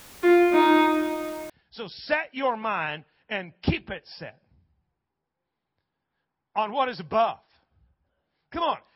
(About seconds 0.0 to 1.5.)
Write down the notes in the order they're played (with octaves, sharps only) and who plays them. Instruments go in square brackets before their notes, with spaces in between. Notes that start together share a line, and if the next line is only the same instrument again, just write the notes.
[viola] F4
D#4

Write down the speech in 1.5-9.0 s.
so set your mind and keep it set on what is above. Come on.